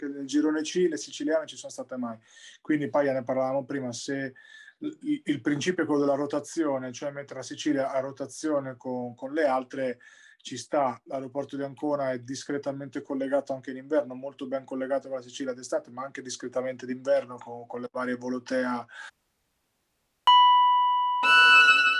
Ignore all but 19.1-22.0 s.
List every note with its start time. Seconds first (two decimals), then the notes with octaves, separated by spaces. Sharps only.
20.27 B5
21.24 E6 F#6